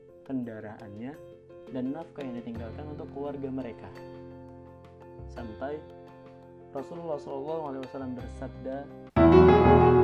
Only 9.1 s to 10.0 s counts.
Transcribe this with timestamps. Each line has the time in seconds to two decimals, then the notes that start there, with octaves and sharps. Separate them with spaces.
9.16 E2 E4
9.32 F#3 F#4
9.48 B2 G#4
9.65 E2 G#4
9.81 F#4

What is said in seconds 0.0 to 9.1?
kendaraannya, dan nafkah yang ditinggalkan untuk keluarga mereka. Sampai Rasulullah SAW bersabda